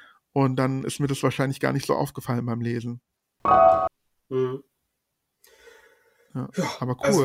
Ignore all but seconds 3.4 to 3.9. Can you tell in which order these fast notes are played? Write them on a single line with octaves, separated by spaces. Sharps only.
C#6 D#6 F#5 E5